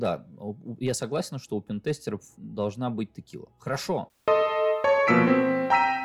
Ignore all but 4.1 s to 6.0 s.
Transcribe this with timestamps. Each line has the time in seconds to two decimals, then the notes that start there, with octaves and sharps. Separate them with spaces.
4.28 A4 D#5 C6 D#6
4.84 C#5 A5 C#6
5.07 B2 F3 A#3 E6 B6 D7
5.27 C4
5.70 G5 A#5 E6 B6 D#7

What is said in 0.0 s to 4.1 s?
да, я согласен, что у пентестеров должна быть текила. Хорошо,